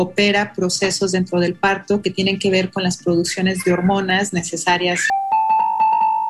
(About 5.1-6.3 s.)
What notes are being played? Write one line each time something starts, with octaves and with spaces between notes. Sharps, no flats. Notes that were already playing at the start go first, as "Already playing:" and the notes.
Already playing: G5
A5
A5
A#5
A5
A#5
A5